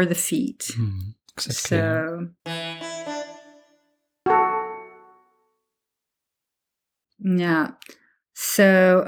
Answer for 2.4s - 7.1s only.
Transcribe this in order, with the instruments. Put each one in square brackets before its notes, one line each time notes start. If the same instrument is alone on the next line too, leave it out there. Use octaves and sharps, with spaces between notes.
[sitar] E3
E4
D4
[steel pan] F#4 A4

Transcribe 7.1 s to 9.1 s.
yeah. So,